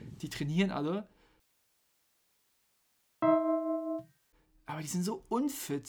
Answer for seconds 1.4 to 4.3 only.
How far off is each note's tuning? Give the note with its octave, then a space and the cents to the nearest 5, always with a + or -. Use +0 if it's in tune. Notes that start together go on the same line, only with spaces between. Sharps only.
D#4 +35 E5 +0 C6 +0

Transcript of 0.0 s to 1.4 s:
die trainieren alle,